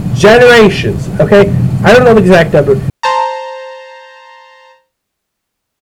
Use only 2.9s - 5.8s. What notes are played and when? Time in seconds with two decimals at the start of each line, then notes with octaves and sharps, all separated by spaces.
3.03 C5 A5 A#5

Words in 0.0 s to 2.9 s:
generations. Okay, I don't know the exact number.